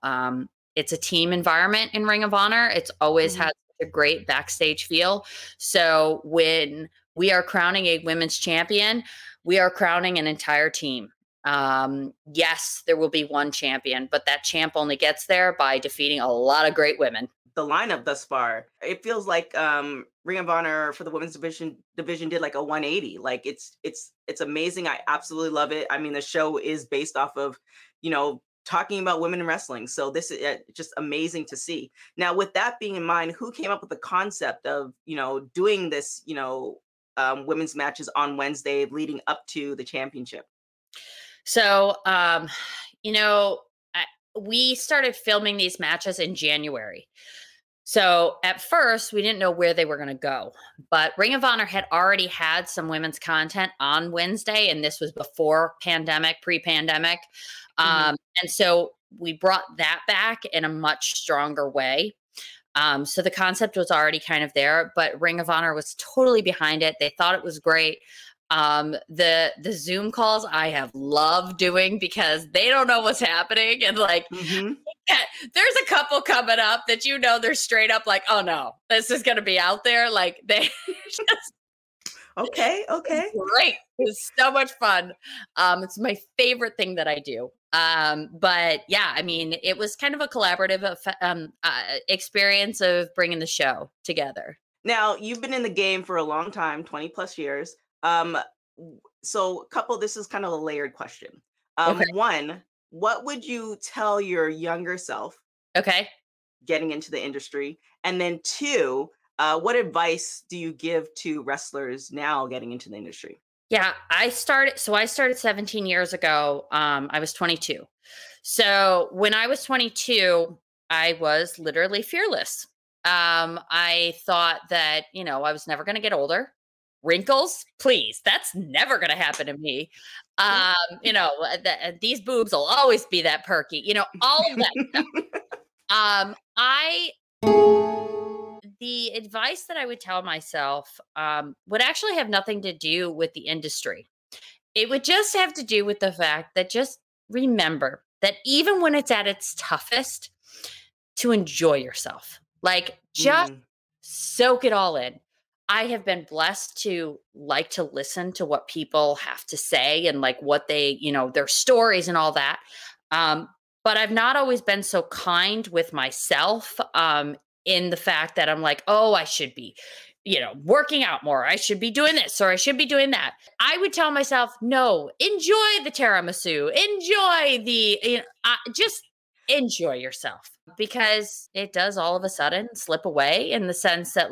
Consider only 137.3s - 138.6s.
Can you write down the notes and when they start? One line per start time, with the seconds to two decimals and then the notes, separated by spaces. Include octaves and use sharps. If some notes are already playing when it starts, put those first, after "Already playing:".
137.43 A3 G#4